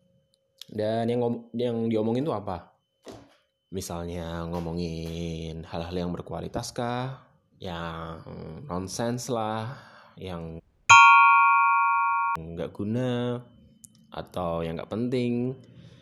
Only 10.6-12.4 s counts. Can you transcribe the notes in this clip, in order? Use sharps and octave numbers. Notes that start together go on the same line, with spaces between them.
A#5 C#6 F6 D7 D#7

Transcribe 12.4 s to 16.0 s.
nggak guna atau yang nggak penting